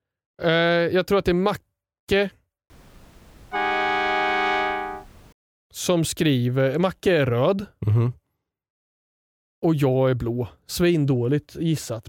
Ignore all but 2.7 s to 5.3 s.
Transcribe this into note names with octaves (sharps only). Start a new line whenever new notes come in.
G#3 D#4 G4 F#5 G#5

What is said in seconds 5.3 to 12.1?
som skriver. Macke är röd Mhm. och jag är blå. Svindåligt gissat.